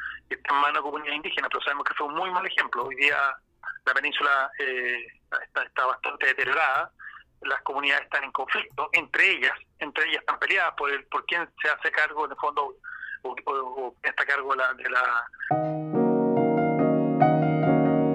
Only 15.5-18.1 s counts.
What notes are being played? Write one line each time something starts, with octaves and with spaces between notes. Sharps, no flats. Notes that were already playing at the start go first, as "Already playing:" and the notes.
D#3 D#5 F#5
F#3 A#3 C#4
D#3 F5
F5
F#3 A#3 C#4 D#5
D#3 D#5 F#5
F5
F#3 A#3 C#4 F5
D#5